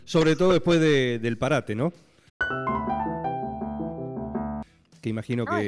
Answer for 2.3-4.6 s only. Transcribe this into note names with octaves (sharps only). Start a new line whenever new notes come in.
F#6
C3 E6
D2 C6
B5
D2 G5
A5
E3
C3 G5
D2
D2
E3
C3
D2
D2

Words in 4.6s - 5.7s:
Que imagino No, que...